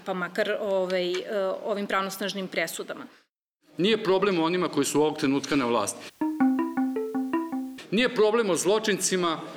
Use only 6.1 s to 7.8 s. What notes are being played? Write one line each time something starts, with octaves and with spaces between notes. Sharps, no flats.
D#4
C4
E4
C4
A4
C4
E4
C4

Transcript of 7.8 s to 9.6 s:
Nije problem o zločincima